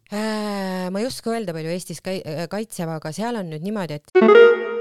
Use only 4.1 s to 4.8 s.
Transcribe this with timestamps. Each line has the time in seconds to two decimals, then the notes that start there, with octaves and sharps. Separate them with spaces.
4.15 F#4
4.22 A3
4.28 G#4
4.34 A#4